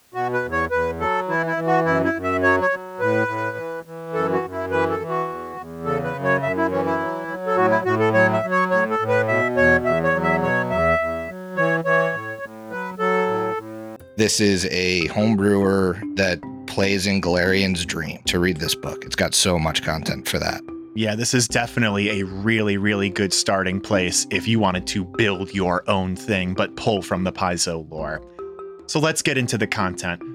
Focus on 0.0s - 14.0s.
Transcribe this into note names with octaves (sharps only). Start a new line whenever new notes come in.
B2 F#4
B4
E2
C#5
E2 B4
F#3 A4
E3 E4
E4
E3
F#4
F#2 E4
E4
F#2
E5
F#3 C#5
C#5
F#3
A2 B4
A2
E3
E3
F#2 A4
F#4
F#2
E4
E3 B4
A4
E3
F#4
E2
E2
C#3 A4
B4
F#2
C#5
F#2 E5
E4
E3 C#4
E4
F#3
F#3
A4
A2 F#4
E4
A2 F#4
A4
F#3 C#5
E5
F#3
C#5
A2 C#5
A4
A2
B4
B2 E5
E2 C#5
E2 E5
C#5
F#3
E5
B2 C#5
E2 E5
E2
F#3
E3 C#5
E3 C#5
A2
A2
F#3 B4
F#3 A4
A2
A2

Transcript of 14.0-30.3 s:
this is a homebrewer that plays in Golarion's dream to read this book. It's got so much content for that. Yeah, this is definitely a really, really good starting place if you wanted to build your own thing, but pull from the Paizo lore. So let's get into the content.